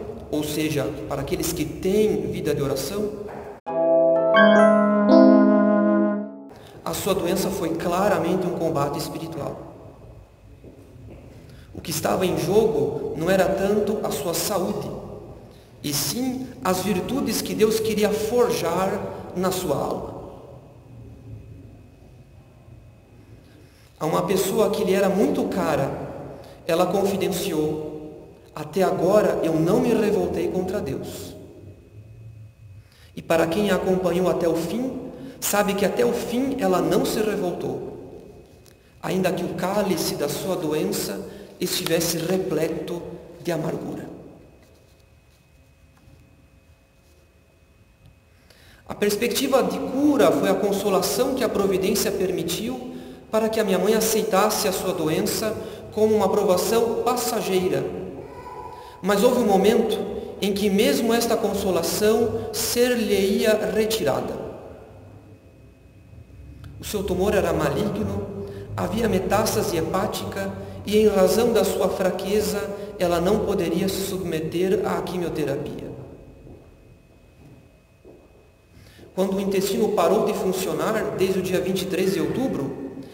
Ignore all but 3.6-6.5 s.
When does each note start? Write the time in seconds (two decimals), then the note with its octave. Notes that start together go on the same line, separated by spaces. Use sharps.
3.67 C3 E3 G#5
4.16 A4 E5
4.34 C#3 G#3 A#4 C#6 G6 G#6
4.56 G#4 E5
5.09 C4 E4 A4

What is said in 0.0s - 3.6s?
ou seja, para aqueles que têm vida de oração,